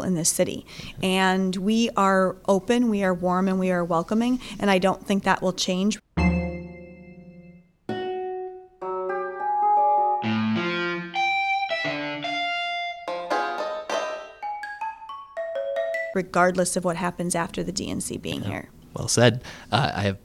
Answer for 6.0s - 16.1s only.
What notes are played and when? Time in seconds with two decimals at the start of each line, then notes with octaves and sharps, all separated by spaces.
6.17 D#2 F3 F#3 C7 E7
7.89 F#4
8.81 F#3
9.09 G4
9.40 G#5
9.62 G#4
9.77 D5
9.97 F#4
10.24 A2
10.56 F3
11.16 G5
11.70 E5
11.84 D3
12.24 F5
13.08 F3
13.30 B3 F4 G4 G#4
13.58 A4 D#5
13.90 G4 A4 D#5 E5
14.43 G#5
14.63 G#6
14.81 A5
15.09 C#6
15.37 E5
15.55 C#5
15.76 E5
15.94 B6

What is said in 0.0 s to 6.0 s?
in this city. And we are open, we are warm, and we are welcoming. And I don't think that will change